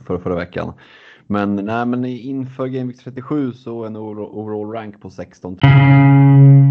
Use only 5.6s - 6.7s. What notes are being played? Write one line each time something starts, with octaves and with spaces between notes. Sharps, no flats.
C#3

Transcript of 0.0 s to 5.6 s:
för förra veckan. Men, nej, men inför Game Week 37 så en overall rank på 16